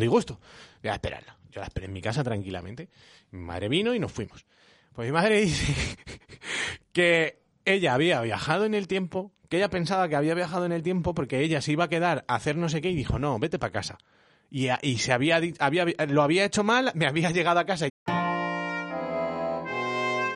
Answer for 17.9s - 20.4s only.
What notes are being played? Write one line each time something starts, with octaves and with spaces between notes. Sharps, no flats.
F3 D4 A#4
E2 C4 E4 G#4
B2 G#3 C5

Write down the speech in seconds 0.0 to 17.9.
disgusto. Voy a esperarla. Yo la esperé en mi casa tranquilamente. Mi madre vino y nos fuimos. Pues mi madre dice que ella había viajado en el tiempo, que ella pensaba que había viajado en el tiempo porque ella se iba a quedar a hacer no sé qué y dijo, no, vete para casa. Y, y se había, había, lo había hecho mal, me había llegado a casa y